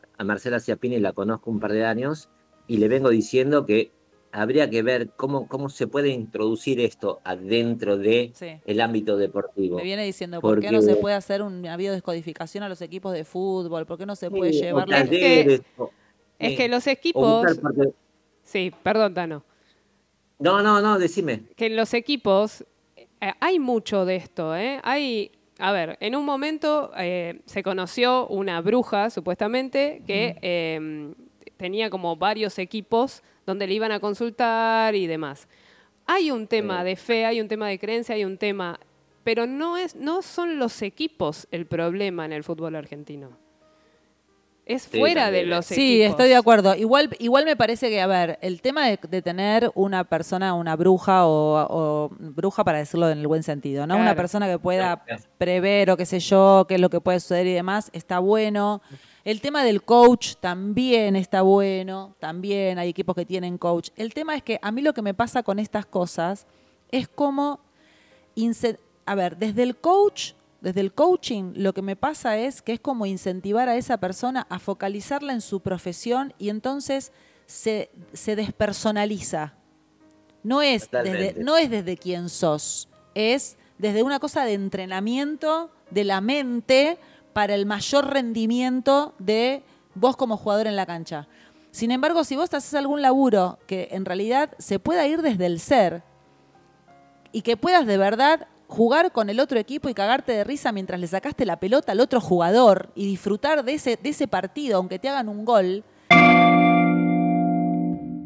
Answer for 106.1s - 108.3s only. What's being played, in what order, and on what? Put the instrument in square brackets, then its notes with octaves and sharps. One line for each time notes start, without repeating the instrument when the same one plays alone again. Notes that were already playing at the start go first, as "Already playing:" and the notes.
[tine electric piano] F3 B3 D4 [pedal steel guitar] F5 D6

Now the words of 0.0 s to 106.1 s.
a Marcela Ciapini la conozco un par de años y le vengo diciendo que habría que ver cómo, cómo se puede introducir esto adentro de Sí. el ámbito deportivo. Me viene diciendo, ¿por qué no Porque- se puede hacer una biodescodificación a los equipos de fútbol? ¿Por qué no se puede Sí, llevar la... Es que- o- Es que los equipos. Sí, perdón, Tano. No, no, no, decime. que en los equipos eh, hay mucho de esto, ¿eh? Hay, a ver, en un momento eh, se conoció una bruja, supuestamente, que eh, tenía como varios equipos donde le iban a consultar y demás. Hay un tema de fe, hay un tema de creencia, hay un tema, pero no es, no son los equipos el problema en el fútbol argentino. Es Sí, fuera de los Sí, equipos. estoy de acuerdo. Igual, igual me parece que, a ver, el tema de, de tener una persona, una bruja o, o bruja para decirlo en el buen sentido, ¿no? Una persona que pueda prever o qué sé yo, qué es lo que puede suceder y demás, está bueno. El tema del coach también está bueno, también hay equipos que tienen coach. El tema es que a mí lo que me pasa con estas cosas es como, a ver, desde el coach, desde el coaching, lo que me pasa es que es como incentivar a esa persona a focalizarla en su profesión y entonces se, se despersonaliza. No es, desde, no es desde quién sos, es desde una cosa de entrenamiento de la mente para el mayor rendimiento de vos como jugador en la cancha. Sin embargo, si vos haces algún laburo que en realidad se pueda ir desde el ser y que puedas de verdad jugar con el otro equipo y cagarte de risa mientras le sacaste la pelota al otro jugador y disfrutar de ese, de ese partido, aunque te hagan un gol